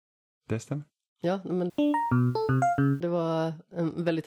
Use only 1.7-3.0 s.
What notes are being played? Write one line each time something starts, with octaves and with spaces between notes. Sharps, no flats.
D4
A#5
B2
A4
C3
F5
C#3